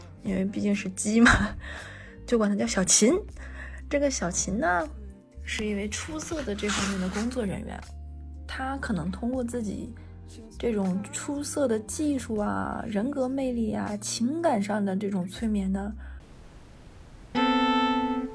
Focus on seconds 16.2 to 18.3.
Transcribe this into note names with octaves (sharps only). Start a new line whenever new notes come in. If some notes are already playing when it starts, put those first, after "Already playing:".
B3 C4 A4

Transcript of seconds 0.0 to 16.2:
因为毕竟是鸡嘛，就管他叫小秦。这个小秦呢，是一位出色的这方面的工作人员，他可能通过自己这种出色的技术啊、人格魅力啊、情感上的这种催眠呢。